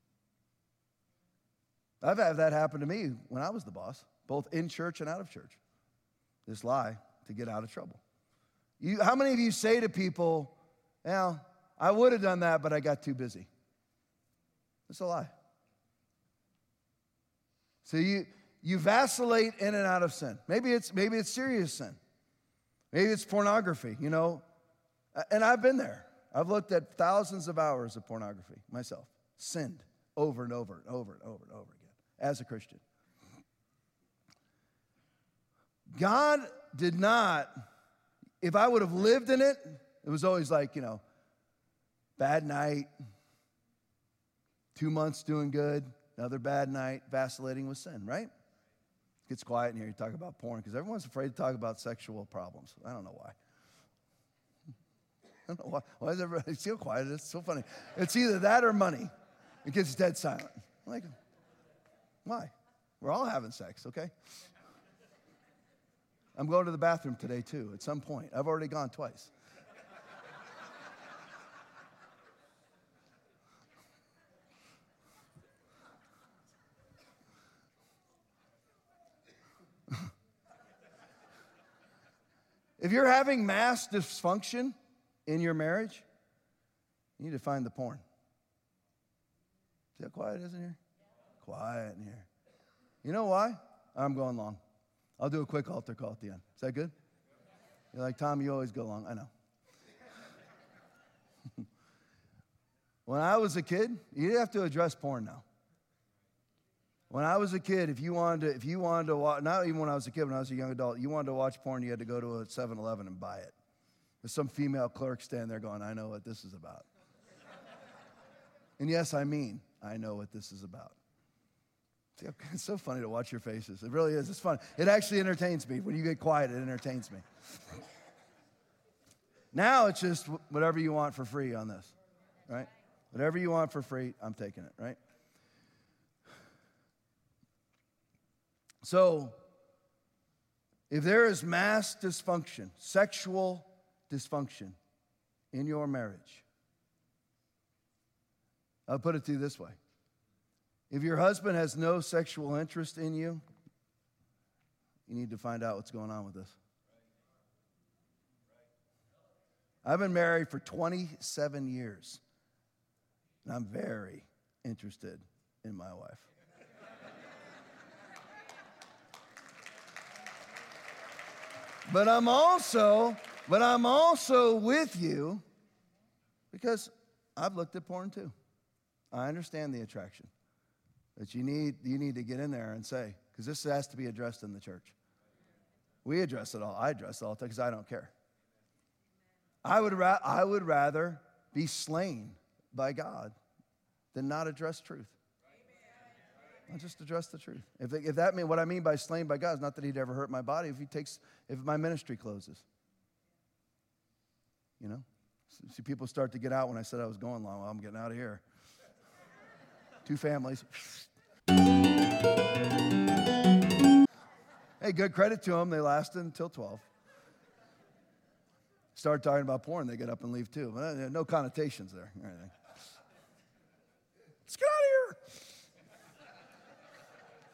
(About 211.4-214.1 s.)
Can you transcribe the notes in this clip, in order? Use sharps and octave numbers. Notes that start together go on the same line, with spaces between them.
F#2 F#5
G5
B3
D4 A#5
A#2 G5
E5
A#2 A#4
A#3 B4
B2
A#5
D4 G5
A#5
G3
E2 G5
F#5
B3
F#3 F#5
E2
A#5
C#4 G5